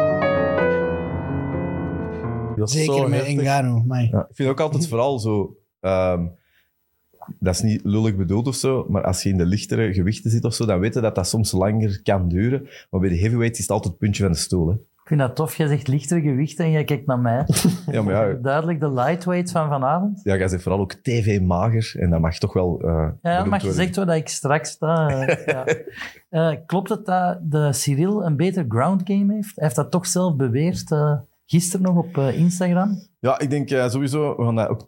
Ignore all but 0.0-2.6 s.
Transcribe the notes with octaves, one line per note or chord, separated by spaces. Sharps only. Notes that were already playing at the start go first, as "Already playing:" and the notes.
Already playing: G1 F2 D3 D#5
F#3
C#5
F2
F3 B4
E2
F#1
C#3
F3
E2
A3
A#2